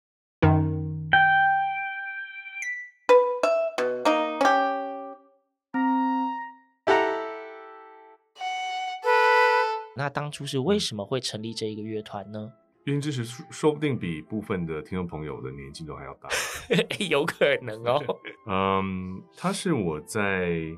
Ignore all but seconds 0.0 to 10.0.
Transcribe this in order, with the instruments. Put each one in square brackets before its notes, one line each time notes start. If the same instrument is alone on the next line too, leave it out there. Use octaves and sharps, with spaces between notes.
[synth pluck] F#2 D#3 D#4
[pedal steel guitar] G5
[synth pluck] B6
[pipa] B4
E5
B2
A#3 D#4
C#4 G4
[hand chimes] C4 [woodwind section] A#5
[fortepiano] E4 G4 A4 F#5 A#5
[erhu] F#5
[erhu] A4 [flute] B4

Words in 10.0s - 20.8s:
那当初是为什么会成立这一个乐团呢？乐心之时说说不定比部分的听众朋友的年纪都还要大。有可能哦。嗯，他是我在